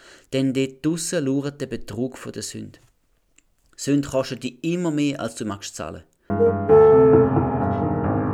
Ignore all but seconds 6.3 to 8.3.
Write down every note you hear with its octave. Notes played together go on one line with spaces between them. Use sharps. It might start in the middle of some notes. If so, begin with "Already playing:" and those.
Already playing: G2 E3 G#3
A#4
G2
D2 A4
C3
E1
E1
G2
D#3
G#1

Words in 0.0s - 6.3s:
Denn dort draussen lauert der Betrug von der Sünde. Sünde kostet dich immer mehr, als du magst zahlen.